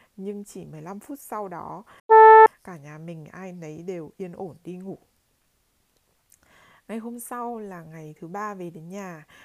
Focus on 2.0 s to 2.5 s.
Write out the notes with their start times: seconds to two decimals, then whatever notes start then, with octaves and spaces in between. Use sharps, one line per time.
2.11 A4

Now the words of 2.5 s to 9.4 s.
cả nhà mình ai nấy đều yên ổn đi ngủ. Ngày hôm sau là ngày thứ ba về đến nhà.